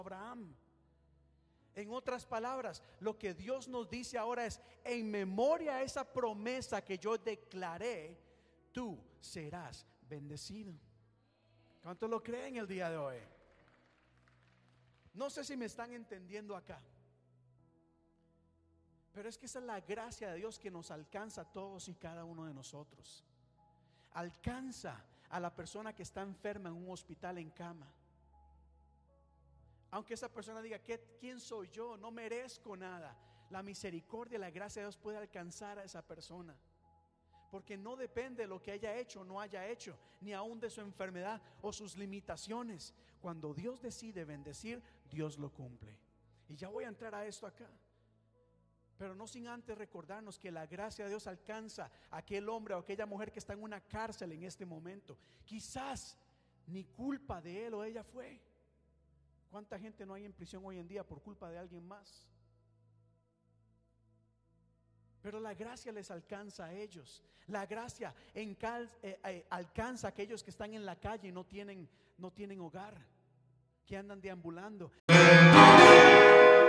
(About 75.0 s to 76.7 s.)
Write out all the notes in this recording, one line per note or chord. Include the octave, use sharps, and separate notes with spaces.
E3 F3
G2 B2
G#3 B3 F4